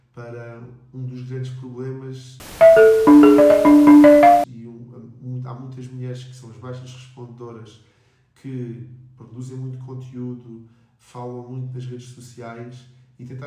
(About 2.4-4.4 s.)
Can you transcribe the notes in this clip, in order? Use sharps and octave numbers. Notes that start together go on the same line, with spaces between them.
E5
A4
D4
G#4
D5
D#5
D4
D4
D5
F5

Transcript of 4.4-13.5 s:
e um, há muitas mulheres que são as baixas respondedoras que produzem muito conteúdo, falam muito nas redes sociais e tentar